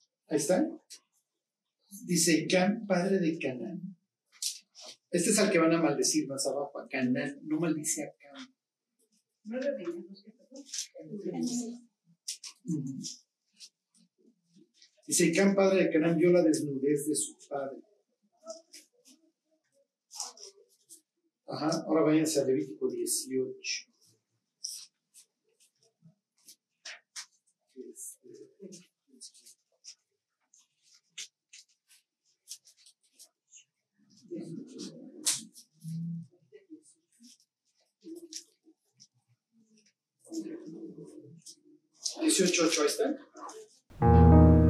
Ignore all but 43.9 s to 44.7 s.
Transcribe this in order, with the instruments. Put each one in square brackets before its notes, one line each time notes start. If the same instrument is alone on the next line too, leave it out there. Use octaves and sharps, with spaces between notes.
[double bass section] E2 [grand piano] A#2
[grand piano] D#4